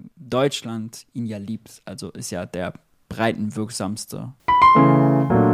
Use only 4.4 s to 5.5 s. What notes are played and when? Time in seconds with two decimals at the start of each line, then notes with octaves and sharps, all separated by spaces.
4.48 B5
4.62 C6
4.75 C#3 E3 A3
5.30 A#2 F#3 A3 D4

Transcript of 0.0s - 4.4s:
Deutschland ihn ja liebt. Also ist ja der breitenwirksamste